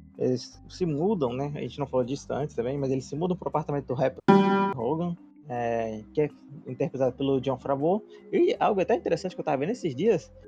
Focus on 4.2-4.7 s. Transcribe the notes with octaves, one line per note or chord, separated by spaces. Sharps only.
G3